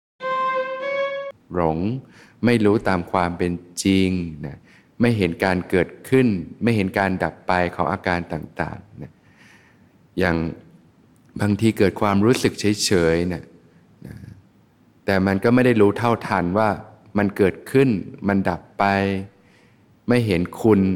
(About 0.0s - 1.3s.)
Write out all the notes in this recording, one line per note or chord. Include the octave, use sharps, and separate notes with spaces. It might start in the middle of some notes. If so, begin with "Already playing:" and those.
C5
C#5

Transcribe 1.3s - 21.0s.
หลงไม่รู้ตามความเป็นจริงนะไม่เห็นการเกิดขึ้นไม่เห็นการดับไปของอาการต่างๆนะอย่างบางทีเกิดความรู้สึกเฉยๆนะนะแต่มันก็ไม่ได้รู้เท่าทันว่ามันเกิดขึ้นมันดับไปไม่เห็นคุณ